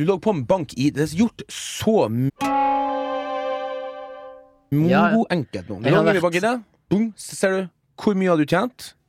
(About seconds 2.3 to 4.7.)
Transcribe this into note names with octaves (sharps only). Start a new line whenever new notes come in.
C#4 C5 D5 E5 G5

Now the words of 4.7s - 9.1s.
ja. mo-enkelt nå. Du lå vært- bank i det, boom, så ser du hvor mye har du tjent.